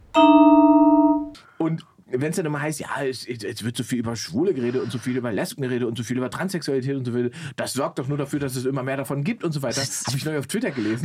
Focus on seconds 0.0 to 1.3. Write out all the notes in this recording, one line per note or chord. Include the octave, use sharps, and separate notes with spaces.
D4 D#4 E5 A#5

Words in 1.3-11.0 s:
und wenn es dann immer heißt, ja, es, es wird so viel über Schwule geredet und so viel über Lesben geredet und so viel über Transsexualität und so viel, das sorgt doch nur dafür, dass es immer mehr davon gibt und so weiter. Habe ich neu auf Twitter gelesen.